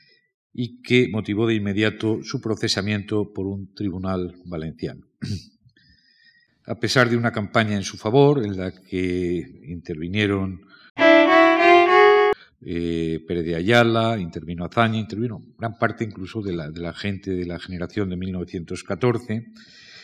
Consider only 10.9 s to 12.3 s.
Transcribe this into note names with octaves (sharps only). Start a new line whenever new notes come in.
D4 E4
E4 F#4
F4 G4
F#4 G#4